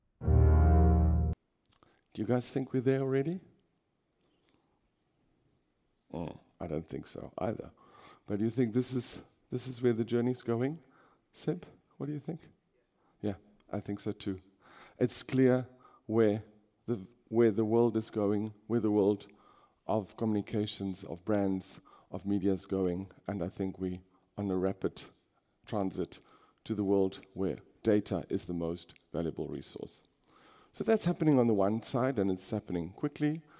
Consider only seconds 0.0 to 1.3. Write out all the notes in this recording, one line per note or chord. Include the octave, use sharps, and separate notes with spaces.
A#1 D#2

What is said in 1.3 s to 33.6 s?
Do you guys think we're there already? Oh, I don't think so either. But do you think this is, this is where the journey's going? Seb, what do you think? Yeah, I think so too. It's clear where the, where the world is going, where the world of communications, of brands, of media is going, and I think we are on a rapid transit to the world where data is the most valuable resource. So that's happening on the one side, and it's happening quickly,